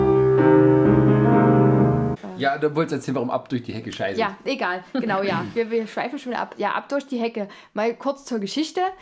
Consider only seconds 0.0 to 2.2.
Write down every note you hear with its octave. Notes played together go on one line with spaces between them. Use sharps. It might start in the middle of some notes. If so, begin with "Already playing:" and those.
Already playing: C2 G4
C3 D#3
C2 G#3
G#3
A#3
C3 D#3 G#3
G3
D#2 G#3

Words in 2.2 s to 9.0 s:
Ja, da wolltest du erzählen, warum ab durch die Hecke scheiße. Ja, egal. Genau, ja. Wir, wir schweifen schon wieder ab. Ja, ab durch die Hecke. Mal kurz zur Geschichte.